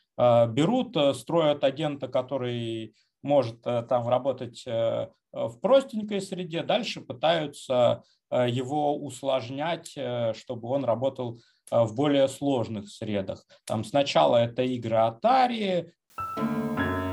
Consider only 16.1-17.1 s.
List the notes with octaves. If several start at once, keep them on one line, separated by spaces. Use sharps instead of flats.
E6
D#2 D3 A3
F#2 G#6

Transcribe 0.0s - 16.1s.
Берут, строят агента, который может э, там работать э, в простенькой среде, дальше пытаются э, его усложнять, чтобы он работал в более сложных средах. Там сначала это игры Atari,